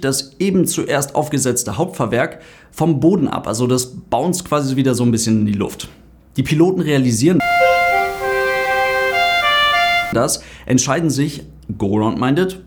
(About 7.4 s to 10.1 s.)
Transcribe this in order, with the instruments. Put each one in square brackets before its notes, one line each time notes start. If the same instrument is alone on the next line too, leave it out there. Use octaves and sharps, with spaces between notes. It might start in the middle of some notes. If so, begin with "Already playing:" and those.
Already playing: [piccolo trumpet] F5
[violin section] C5
G4
[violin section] G4 [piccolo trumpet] C5
[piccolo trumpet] C5
F5
D5
F5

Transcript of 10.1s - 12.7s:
das, entscheiden sich, go-round-minded,